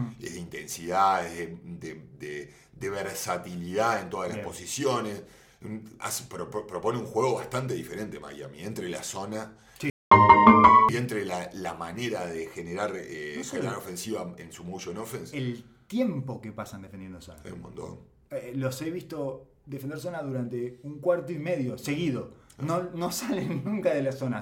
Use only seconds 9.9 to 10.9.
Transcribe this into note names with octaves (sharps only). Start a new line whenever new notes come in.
G#2 A#5 C6
A#5 C6
A3 C6 D6
B5 C#6